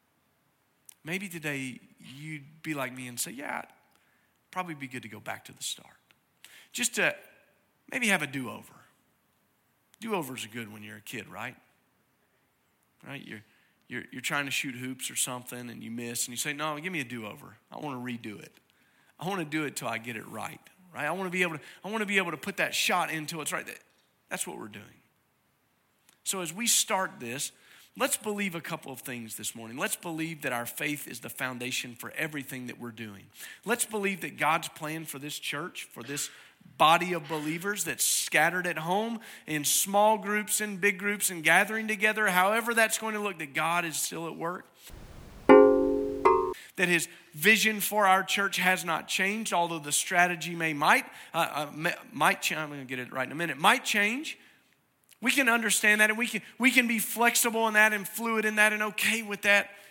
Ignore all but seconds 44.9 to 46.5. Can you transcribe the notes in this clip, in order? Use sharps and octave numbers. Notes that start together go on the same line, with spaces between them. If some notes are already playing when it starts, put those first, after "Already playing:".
C#4 E4 F#4 G#4 C5 A5
F#4 G4 A4 A#5